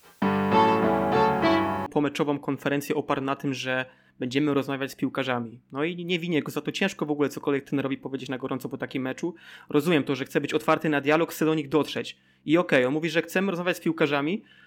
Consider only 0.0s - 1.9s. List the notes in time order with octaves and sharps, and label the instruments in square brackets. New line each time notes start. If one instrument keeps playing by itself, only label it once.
[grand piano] G2 D3 G3
[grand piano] A1 A2 F#3 C#4 [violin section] A4
[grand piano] E2 D3 G3 C#4 E4
[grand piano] D2 C#3 F#3 C#4 [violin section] A4
[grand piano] G2 F#3 C#4 [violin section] E4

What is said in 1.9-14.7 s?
pomeczową konferencję oparł na tym, że będziemy rozmawiać z piłkarzami. No i nie winię go za to ciężko w ogóle cokolwiek trenerowi powiedzieć na gorąco po takim meczu. Rozumiem to, że chce być otwarty na dialog, chce do nich dotrzeć. I okej, okay, on mówi, że chcemy rozmawiać z piłkarzami,